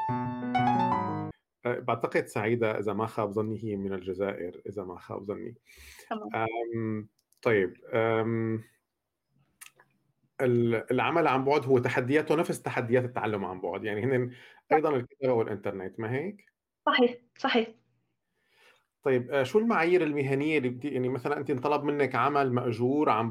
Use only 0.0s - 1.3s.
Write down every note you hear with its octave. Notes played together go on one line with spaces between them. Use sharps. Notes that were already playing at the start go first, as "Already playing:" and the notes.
Already playing: A5
B2
B2
B3
B2 F#5
G#5
F#3 A5
G#2 B5
D#3